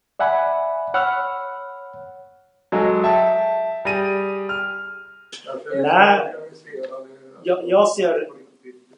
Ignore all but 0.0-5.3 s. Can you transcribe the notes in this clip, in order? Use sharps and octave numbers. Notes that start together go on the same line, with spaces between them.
D5 E5 F#5 G#5 B5
C#5 F#5 B5 E6 F6
F#3 G#3 A4 D#5 G#5
E5 G5 A5
G3 G#4 A#6 D#7
F6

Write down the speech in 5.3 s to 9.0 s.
Nej, jag, jag ser